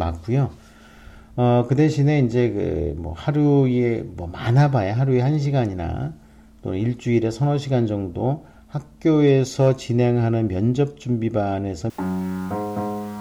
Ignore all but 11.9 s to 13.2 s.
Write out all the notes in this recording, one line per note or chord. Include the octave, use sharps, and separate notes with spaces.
F#2
G#2
G#2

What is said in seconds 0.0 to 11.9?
맞고요. 어, 그 대신에 이제 그뭐 하루에 뭐 많아봐야 하루에 한 시간이나 또는 일주일에 서너 시간 정도 학교에서 진행하는 면접 준비반에서